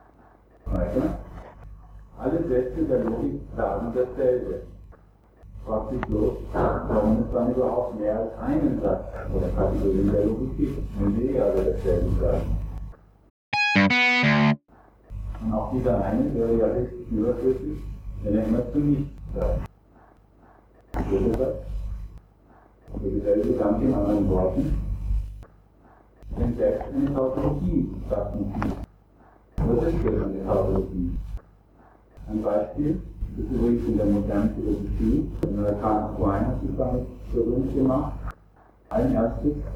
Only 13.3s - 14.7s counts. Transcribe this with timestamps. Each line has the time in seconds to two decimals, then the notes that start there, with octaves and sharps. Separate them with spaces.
13.54 G#5
13.76 G2
13.90 B3
14.24 D2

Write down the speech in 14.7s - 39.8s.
Und auch dieser eine wäre ja richtig überflüssig, er immer zu nichts sagt. Dritter Satz. Der dieselbe Gedanke in anderen Worten. Denn selbst eine Tautologie sagt nicht nichts. Was ist denn eine Tautologie? Ein Beispiel ist übrigens in der modernen Philosophie. Der Karl Quine hat sich damit berühmt gemacht. Ein erstes